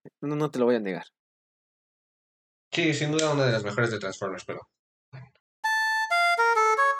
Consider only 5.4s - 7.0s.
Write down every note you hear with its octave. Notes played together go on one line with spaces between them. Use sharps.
A5
F5
A#4
A4
C#5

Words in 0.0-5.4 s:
no, no te lo voy a negar. Sí, sin duda una de las mejores de Transformers, pero.